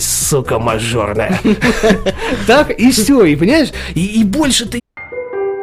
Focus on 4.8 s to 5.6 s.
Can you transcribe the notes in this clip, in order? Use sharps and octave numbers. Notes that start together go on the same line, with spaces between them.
C7
B4
G4